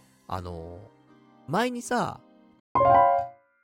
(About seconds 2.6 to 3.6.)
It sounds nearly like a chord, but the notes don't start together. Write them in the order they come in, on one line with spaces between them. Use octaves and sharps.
C6 C#5 F5 G5 B5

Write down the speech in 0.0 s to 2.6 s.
あの、前にさ、